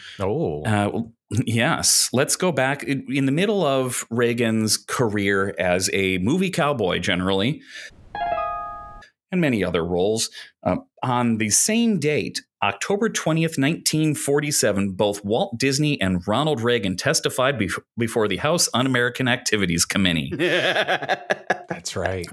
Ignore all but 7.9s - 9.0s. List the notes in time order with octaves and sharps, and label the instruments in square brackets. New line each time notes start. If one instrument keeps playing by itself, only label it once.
[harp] G#5
F5
G#5
E5
D#6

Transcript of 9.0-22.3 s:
and many other roles. Uh, on the same date, October 20th, 1947, both Walt Disney and Ronald Reagan testified bef- before the House Un American Activities Committee. that's right.